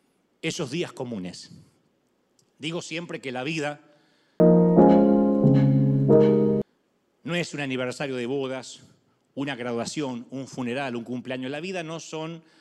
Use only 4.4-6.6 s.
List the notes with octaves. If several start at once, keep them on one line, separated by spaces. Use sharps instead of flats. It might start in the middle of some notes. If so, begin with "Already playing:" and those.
Already playing: F3 A#3 D#4
G#3 C#4 F4 C5
C#3 G#3 C4
G#3 D#4 G4 A#4 D#5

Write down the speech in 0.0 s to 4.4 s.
esos días comunes. Digo siempre que la vida